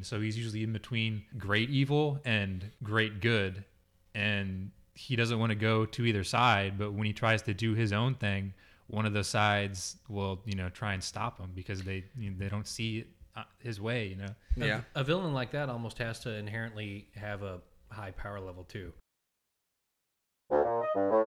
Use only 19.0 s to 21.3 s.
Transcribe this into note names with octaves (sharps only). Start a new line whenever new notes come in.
D2
A#2
D#5
G2
A2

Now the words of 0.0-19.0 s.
So he's usually in between great evil and great good. And he doesn't want to go to either side, but when he tries to do his own thing, one of the sides will you know try and stop him because they you know, they don't see it, uh, his way. You know. Yeah. A villain like that almost has to inherently have a high power level too.